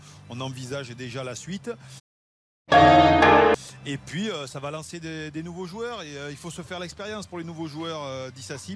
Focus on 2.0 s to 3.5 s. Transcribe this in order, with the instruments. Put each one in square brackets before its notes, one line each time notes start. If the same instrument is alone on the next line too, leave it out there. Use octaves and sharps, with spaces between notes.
[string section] E2 D#4 [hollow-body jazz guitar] D3 F5 [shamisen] C#5
[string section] A3 [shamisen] D4 F4 G#4 [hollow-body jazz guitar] A#4